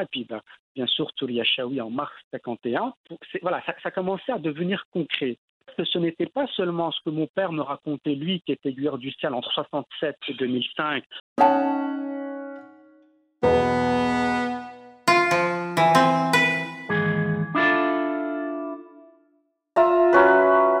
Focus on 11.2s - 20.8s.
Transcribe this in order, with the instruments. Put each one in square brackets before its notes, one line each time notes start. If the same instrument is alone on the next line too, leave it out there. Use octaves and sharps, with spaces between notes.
[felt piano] C#4 F#5 [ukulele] D#4 C#5 A5
[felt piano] B1 E2 [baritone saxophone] B3 [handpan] B4
[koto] F4
F3
E3
C4
B4
[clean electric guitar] D#2 G#2 E3 G#4
D4 E4 F4 A4
[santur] F4 E5 A#5
F#3 C#4 B4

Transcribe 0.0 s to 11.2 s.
Et puis, bah, bien sûr, Touria Chaoui en mars 51. voilà, ça, ça commençait à devenir concret ce n'était pas seulement ce que mon père me racontait, lui, qui était aiguilleur du ciel entre 67 et 2005,